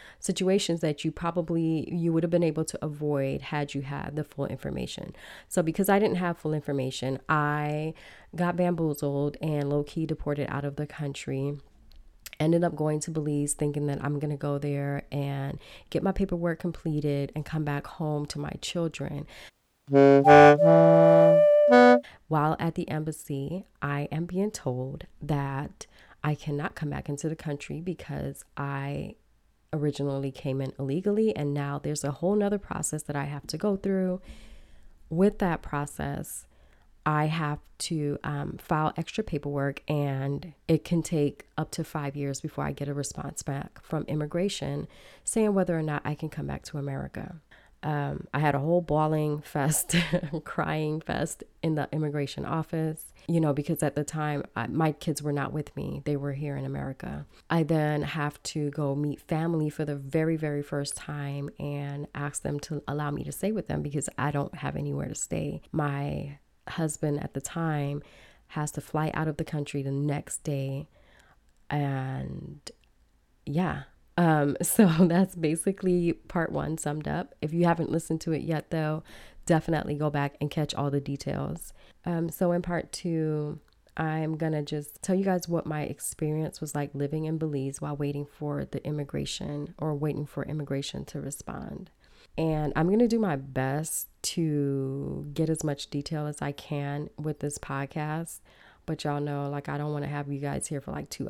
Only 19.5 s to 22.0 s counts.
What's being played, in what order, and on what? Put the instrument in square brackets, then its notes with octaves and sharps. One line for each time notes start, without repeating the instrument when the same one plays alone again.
[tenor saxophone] C#3
[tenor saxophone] D3 [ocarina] G5
[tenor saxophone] E3 [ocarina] D5
[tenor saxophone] B3